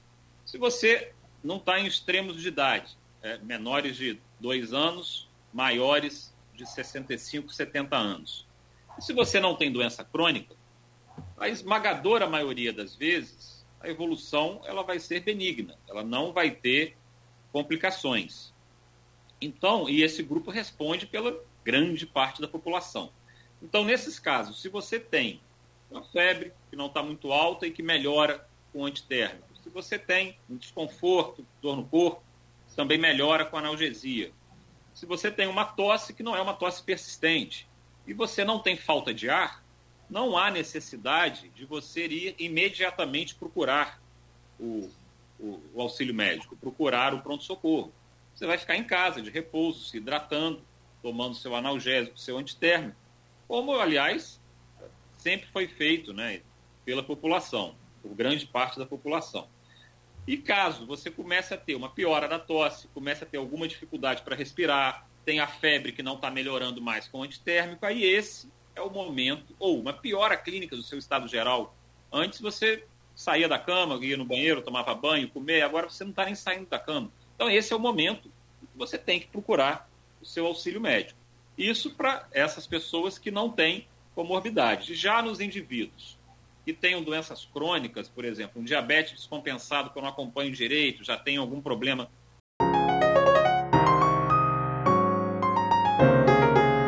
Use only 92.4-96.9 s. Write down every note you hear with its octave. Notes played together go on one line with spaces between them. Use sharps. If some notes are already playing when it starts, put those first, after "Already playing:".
C#2 C#3 F3 A#5
G#5
F#5
D#5
C#5
C#5
D#5
F#5
C2 C3 D#3 A#5
C6
C#6
D#6
G#2 F#3 C#4 C#6
C6
A#5
A#5
G#5
C#2 C3 D#3 A#3 C#4 C5
G#4
A#4
G#4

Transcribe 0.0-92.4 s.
Se você não está em extremos de idade, é, menores de 2 anos, maiores de 65, 70 anos. E se você não tem doença crônica, a esmagadora maioria das vezes, a evolução ela vai ser benigna, ela não vai ter complicações. Então, e esse grupo responde pela grande parte da população. Então, nesses casos, se você tem uma febre que não está muito alta e que melhora com antitérmico, se você tem um desconforto, dor no corpo, também melhora com analgesia. Se você tem uma tosse que não é uma tosse persistente e você não tem falta de ar, não há necessidade de você ir imediatamente procurar o, o, o auxílio médico, procurar o pronto-socorro. Você vai ficar em casa, de repouso, se hidratando, tomando seu analgésico, seu antitérmico como, aliás, sempre foi feito né, pela população, por grande parte da população. E caso você comece a ter uma piora da tosse, comece a ter alguma dificuldade para respirar, tem a febre que não está melhorando mais com o antitérmico, aí esse é o momento, ou uma piora clínica do seu estado geral. Antes você saía da cama, ia no banheiro, tomava banho, comia, agora você não está nem saindo da cama. Então esse é o momento que você tem que procurar o seu auxílio médico. Isso para essas pessoas que não têm comorbidade. Já nos indivíduos que tenham doenças crônicas, por exemplo, um diabetes descompensado que eu não acompanho direito, já tem algum problema